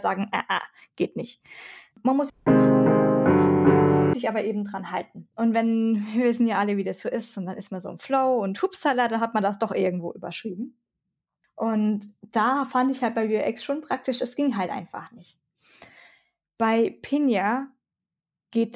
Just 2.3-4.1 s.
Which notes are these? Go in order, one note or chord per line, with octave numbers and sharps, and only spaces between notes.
C3 D#3 G#3 C4
C3 D#3 G#3 C4
G2 D3 F#3
G2 D3 F#3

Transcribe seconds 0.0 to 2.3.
sagen, ah, ah, geht nicht. Man muss